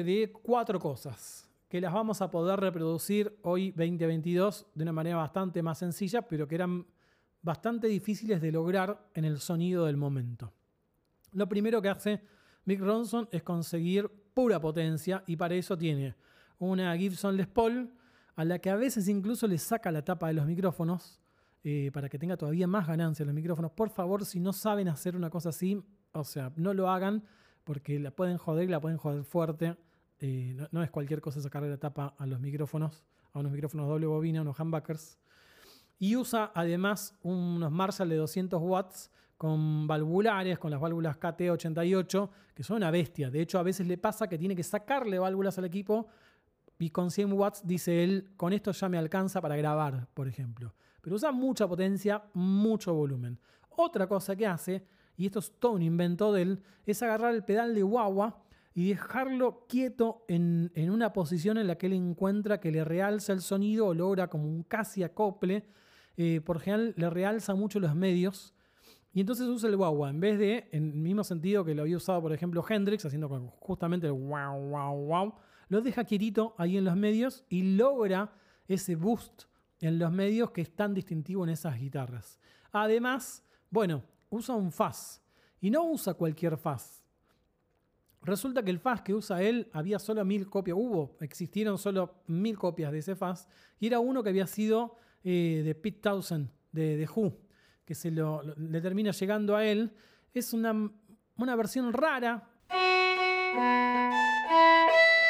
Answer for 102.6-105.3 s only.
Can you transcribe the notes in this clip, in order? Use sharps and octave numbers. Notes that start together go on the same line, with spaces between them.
F#4
F#4
B3
A5
E4
E5